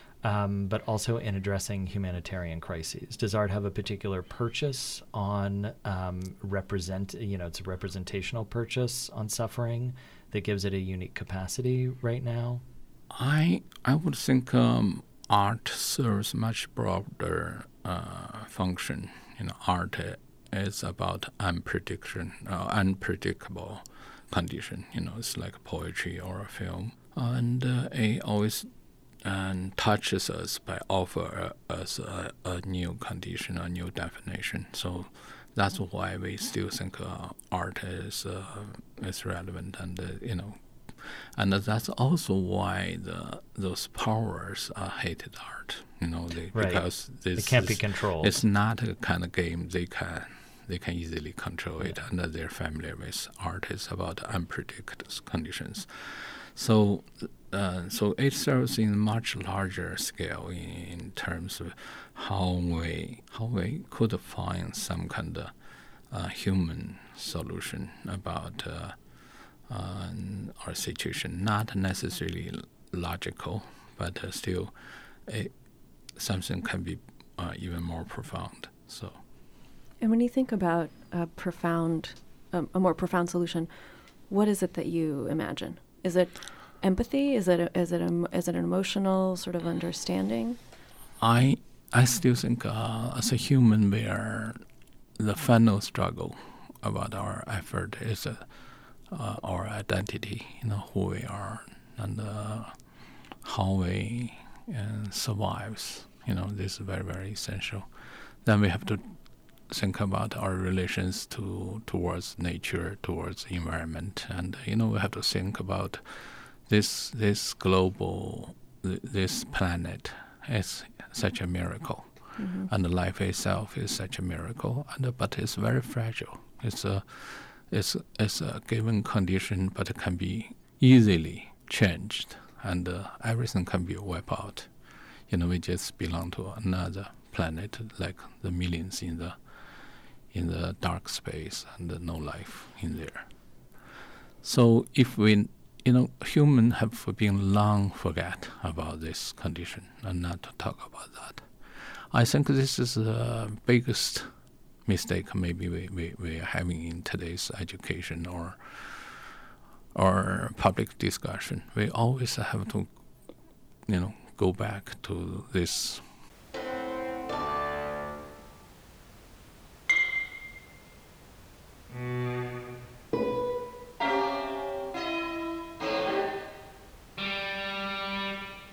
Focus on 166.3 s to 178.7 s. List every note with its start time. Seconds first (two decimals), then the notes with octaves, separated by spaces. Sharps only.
166.54 A2 C4 F#5
167.29 D2 D5 A5
169.89 C7
171.92 B2
173.13 B4
174.00 C4 C#4 G4 E5 F5 A#5
174.94 E4 D#5
175.80 E2 G#2 D#4
176.07 G4 D5 D#5
177.18 G3